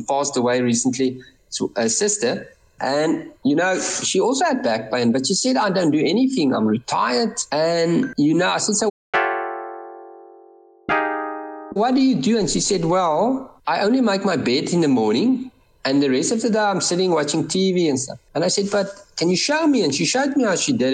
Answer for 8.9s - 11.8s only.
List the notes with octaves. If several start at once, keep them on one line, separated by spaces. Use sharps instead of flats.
F4 G4 A4 C#5 E5 F#5
D#4 G4 G#4 F5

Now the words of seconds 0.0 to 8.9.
passed away recently. A sister, and, you know, she also had back pain, but she said, I don't do anything. I'm retired. And, you know, I said, So